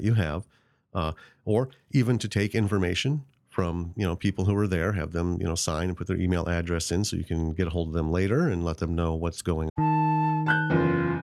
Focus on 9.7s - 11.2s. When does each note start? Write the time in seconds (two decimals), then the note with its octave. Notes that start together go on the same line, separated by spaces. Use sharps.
9.78 D#3 A5
10.46 A5 F#6 G6
10.70 F#1 E2 F4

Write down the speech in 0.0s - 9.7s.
you have uh, or even to take information from you know people who are there, have them you know sign and put their email address in so you can get a hold of them later and let them know what's going